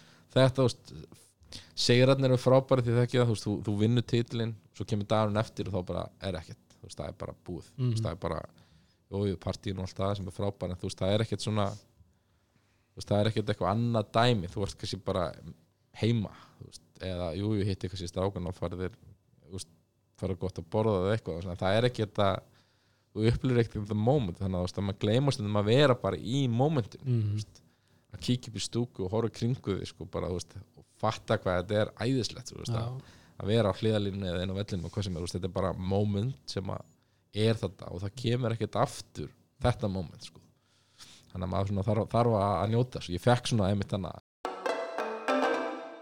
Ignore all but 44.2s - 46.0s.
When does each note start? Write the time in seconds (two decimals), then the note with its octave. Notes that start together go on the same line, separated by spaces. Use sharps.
44.45 F#3
44.66 C5 E5
44.98 A3 D#5
45.28 C4 G4 D5
45.42 D#3 C4 E4
45.54 E4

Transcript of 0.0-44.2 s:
þetta þú veist, segirarnir eru frábæri því það ekki það, þú, þú, þú vinnur titlinn svo kemur dagurinn eftir og þá bara er ekkert þú veist, það er bara búið mm. veist, það er bara, jójú, partíin og allt það sem er frábæri en þú veist, það er ekkert svona þú veist, það er ekkert eitthvað annað dæmi þú ert kannski bara heima þú veist, eða jújú, hitti kannski strákan og farið þú farið gott að borða eða eitthvað svona, það er ekki þetta þú upplýður ekkert in the moment þannig að þú að maður gleymast um að vera bara í momentin Mhm. veist, að kíkja upp í stúku og horfa kringu því sko, bara, þú veist, fatta hvað þetta er æðislegt þú veist, að, að vera á hliðalínu eða inn á vellinu og hvað sem er, þú veist, þetta er bara moment sem að er þetta og það kemur ekkert aftur þetta moment sko. þannig að maður svona þarf, þarf að að njóta svo ég fekk svona einmitt